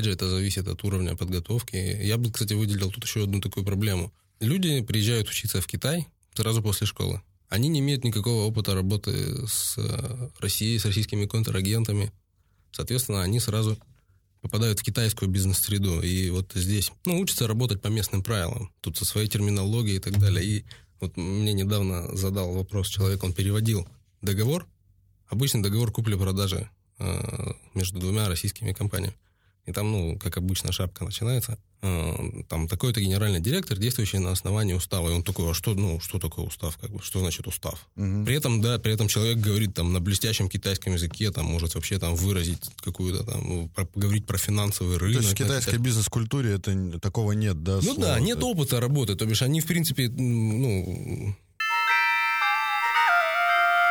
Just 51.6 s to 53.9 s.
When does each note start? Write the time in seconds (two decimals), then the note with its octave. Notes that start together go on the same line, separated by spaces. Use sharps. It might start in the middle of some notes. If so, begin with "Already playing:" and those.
Already playing: E6 A6 C7 E7
51.70 A#5
51.88 A#5 G6 B6 D7
52.41 G#5 D6 G6 C7
52.55 A5
52.68 G#5
52.81 A#5
52.95 A#5 D#6 F#6 A#6 C#7
53.08 F5
53.21 E5
53.35 F5
53.48 E6 G6 C7